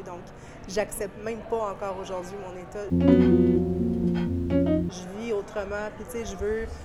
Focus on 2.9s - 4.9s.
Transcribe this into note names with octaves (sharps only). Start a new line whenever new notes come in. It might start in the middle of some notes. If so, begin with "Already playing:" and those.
Already playing: F2
C#4
F#3 B3
F4
F4
A#3
F3
F2
F3 C#4
D#4